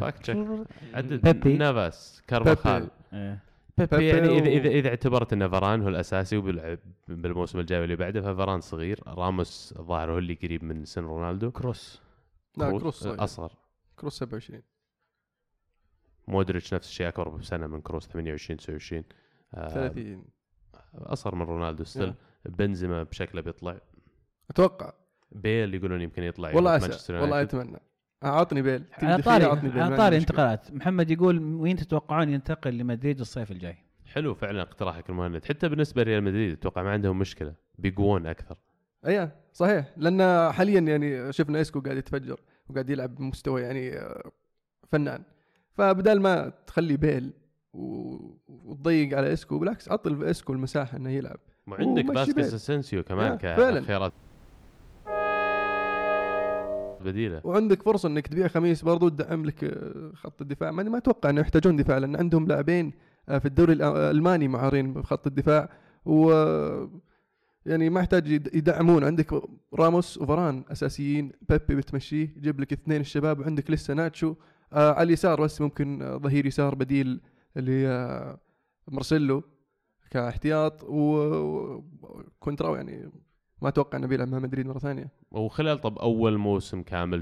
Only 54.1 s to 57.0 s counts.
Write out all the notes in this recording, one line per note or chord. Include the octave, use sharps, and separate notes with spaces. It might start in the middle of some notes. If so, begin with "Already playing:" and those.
G2 G#4 D#5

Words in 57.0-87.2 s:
بديلة. وعندك فرصة إنك تبيع خميس برضو تدعم لك آه، خط الدفاع. ما ما أتوقع إنه يحتاجون دفاع لأن عندهم لاعبين آه، في الدوري الألماني معارين بخط الدفاع. و يعني ما يحتاج يد- يدعمون. عندك راموس وفران أساسيين بيبي بتمشيه يجيب لك اثنين الشباب. وعندك لسه ناتشو آه على اليسار بس ممكن آه ظهير يسار بديل اللي آه مارسيلو كاحتياط و- وكونتراو يعني ما أتوقع إنه بيلعب مع مدريد مرة ثانية وخلال طب أول موسم كامل